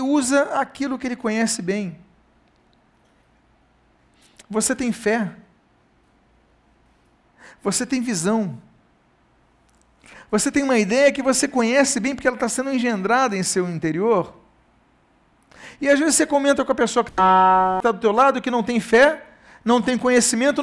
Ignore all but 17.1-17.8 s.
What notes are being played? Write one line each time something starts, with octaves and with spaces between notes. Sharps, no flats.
F#3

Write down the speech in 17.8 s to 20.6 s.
está do teu lado que não tem fé, não tem conhecimento,